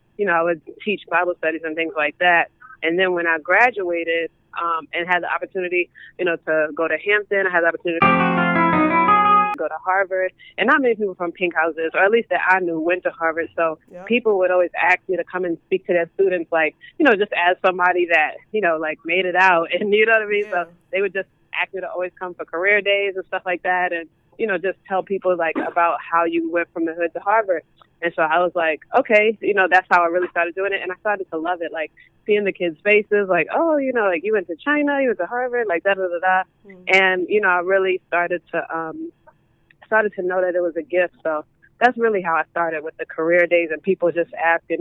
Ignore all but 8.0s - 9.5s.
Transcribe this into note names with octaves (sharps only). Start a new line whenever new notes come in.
F3 A3 C4 G4
F#4
F4
E4
F#3 B3 D#4
E4
G#4
G#4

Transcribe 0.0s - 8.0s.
you know I would teach Bible studies and things like that. And then when I graduated um, and had the opportunity, you know, to go to Hampton, I had the opportunity